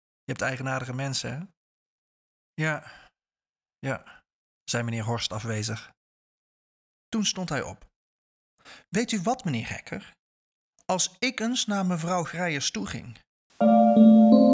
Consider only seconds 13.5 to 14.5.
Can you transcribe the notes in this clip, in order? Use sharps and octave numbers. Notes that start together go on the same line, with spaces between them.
A3 D5 F5
A3
C4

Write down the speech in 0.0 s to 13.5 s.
je hebt eigenaardige mensen, hè? Ja, ja, zei meneer Horst afwezig. Toen stond hij op. Weet u wat, meneer Hekker? Als ik eens naar mevrouw Grijers toe ging,